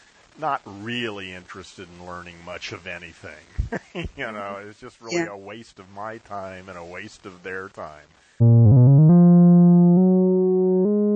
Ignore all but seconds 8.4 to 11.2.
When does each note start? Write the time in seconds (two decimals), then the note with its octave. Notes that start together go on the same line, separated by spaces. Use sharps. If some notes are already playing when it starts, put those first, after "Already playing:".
Already playing: A#2
8.66 G#2
8.72 C#3
8.76 B2
8.87 C#3
8.98 D#3
9.09 F3
9.97 F#3
10.85 G#3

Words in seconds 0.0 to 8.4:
not really interested in learning much of anything. you mm-hmm. know, it's just really Yeah. a waste of my time and a waste of their time.